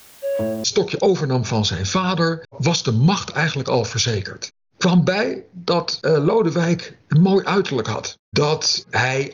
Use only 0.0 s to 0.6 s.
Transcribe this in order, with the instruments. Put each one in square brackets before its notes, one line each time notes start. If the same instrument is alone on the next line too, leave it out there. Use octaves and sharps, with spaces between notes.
[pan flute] C#5
[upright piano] A2